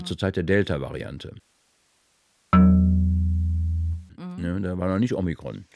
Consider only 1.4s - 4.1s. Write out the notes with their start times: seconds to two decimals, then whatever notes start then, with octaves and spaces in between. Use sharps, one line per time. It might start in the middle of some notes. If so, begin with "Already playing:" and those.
2.53 E2 F#3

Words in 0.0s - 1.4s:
zur Zeit der Delta-Variante.